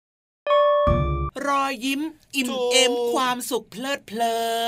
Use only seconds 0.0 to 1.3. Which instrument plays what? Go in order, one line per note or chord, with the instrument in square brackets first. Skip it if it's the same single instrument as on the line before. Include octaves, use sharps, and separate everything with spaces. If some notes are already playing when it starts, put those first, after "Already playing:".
[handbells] D5 C#6
[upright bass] C#2 D3 [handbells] D6